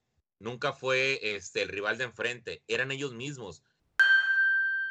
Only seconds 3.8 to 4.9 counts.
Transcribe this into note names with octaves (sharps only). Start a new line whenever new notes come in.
G6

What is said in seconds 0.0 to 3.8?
nunca fue este, el rival de enfrente, eran ellos mismos.